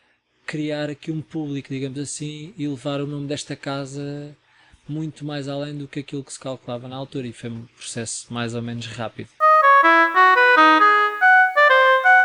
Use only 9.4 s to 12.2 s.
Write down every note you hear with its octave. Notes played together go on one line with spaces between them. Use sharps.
D#5
C#5
E4
F#4
B4
D#4
G#4
F#5
D5
C5
F#5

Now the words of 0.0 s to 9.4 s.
criar aqui um público, digamos assim, e levar o nome desta casa muito mais além do que aquilo que se calculava na altura e foi um processo mais ou menos rápido.